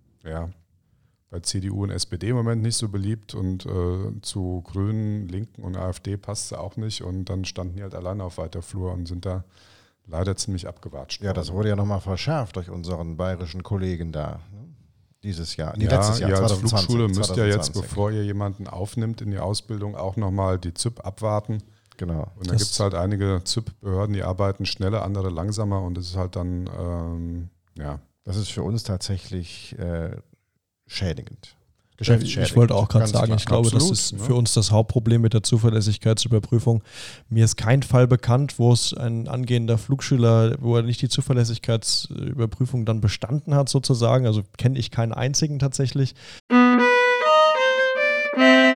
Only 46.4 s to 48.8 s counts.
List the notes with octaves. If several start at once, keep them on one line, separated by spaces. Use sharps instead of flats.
B3
B4
D#5 A#5
C5
D5
C4 E5